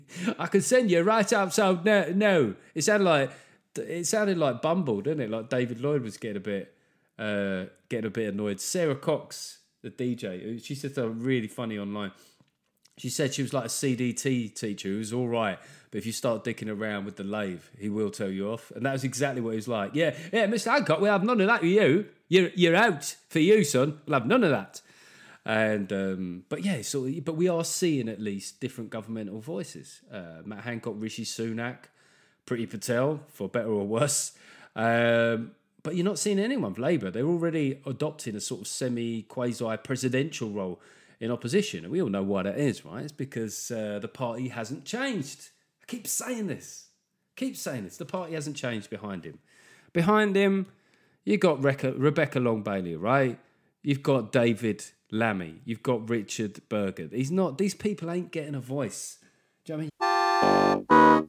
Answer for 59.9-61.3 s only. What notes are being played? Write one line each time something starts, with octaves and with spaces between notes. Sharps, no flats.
F4 G4 A5
G1
D#2 C#4 B4 C#5 D#5